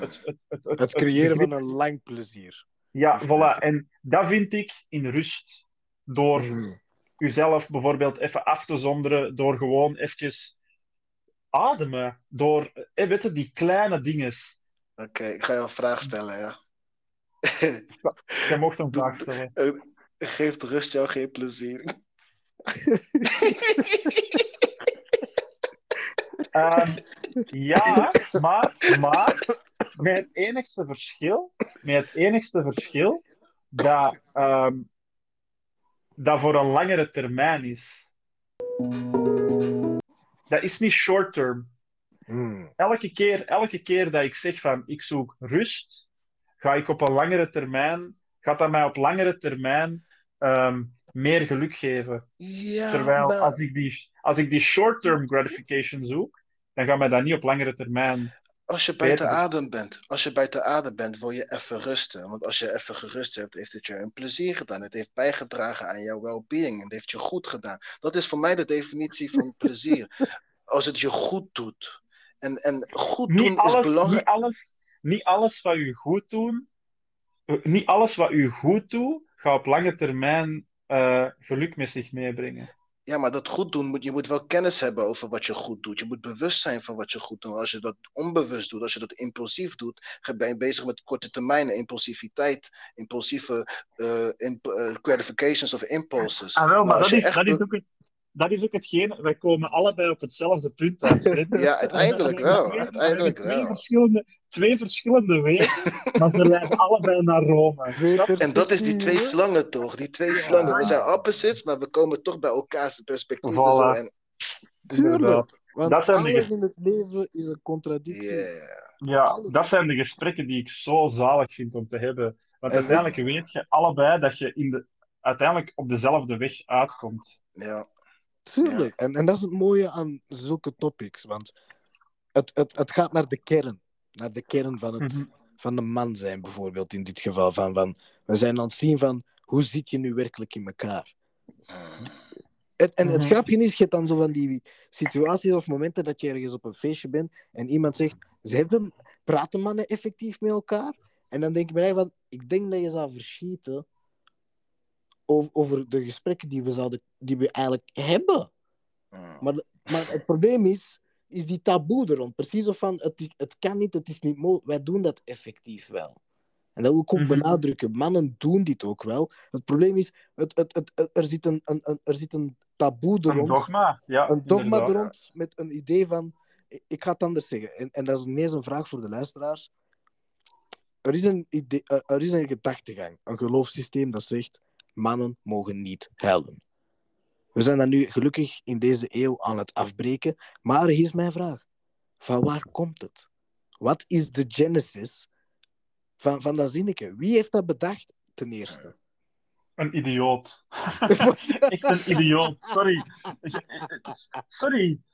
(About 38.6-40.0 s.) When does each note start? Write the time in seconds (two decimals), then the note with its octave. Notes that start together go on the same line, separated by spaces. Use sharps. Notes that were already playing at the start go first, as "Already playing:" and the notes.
Already playing: B4
38.79 B2
39.14 B2 A#4
39.25 G#4
39.37 G#4
39.48 B2 G#4
39.83 B2 E4